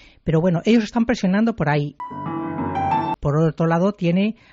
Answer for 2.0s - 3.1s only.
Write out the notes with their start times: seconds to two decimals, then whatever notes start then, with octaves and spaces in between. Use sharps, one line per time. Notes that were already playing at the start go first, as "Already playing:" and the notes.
Already playing: B5
2.10 G1
2.26 E3
2.42 G1
2.58 F#2
2.75 G1 G5
2.91 E3 A5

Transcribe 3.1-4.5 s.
Por otro lado, tiene